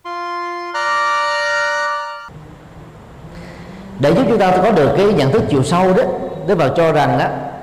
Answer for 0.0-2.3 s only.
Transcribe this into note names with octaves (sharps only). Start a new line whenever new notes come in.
F4 C6
D5 A#5 F6 F#6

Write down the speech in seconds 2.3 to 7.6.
Để giúp chúng ta có được cái nhận thức chiều sâu đó, Đức Phật cho rằng đó